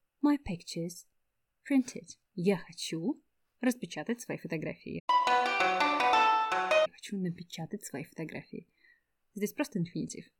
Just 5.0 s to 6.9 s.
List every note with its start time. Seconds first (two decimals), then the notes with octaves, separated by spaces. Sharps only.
5.09 B5
5.27 B3
5.46 G4
5.60 F#3
5.80 D4
6.00 B3
6.13 A4
6.52 F#3
6.71 D#5